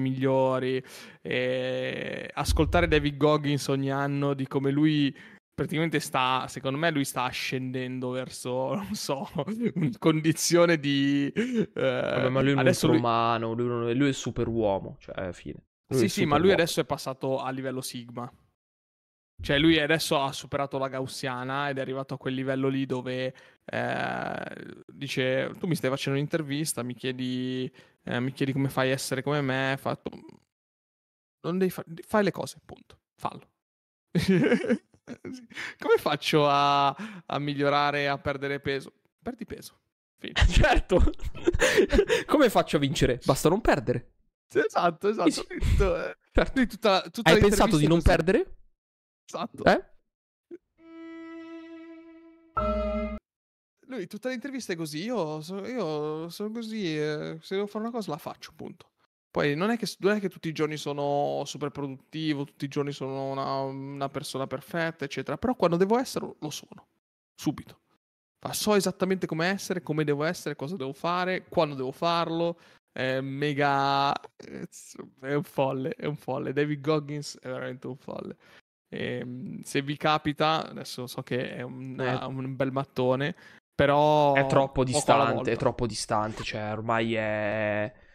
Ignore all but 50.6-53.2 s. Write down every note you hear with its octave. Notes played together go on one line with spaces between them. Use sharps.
E4
A#1 G#3 A3 G#4 D#5 E6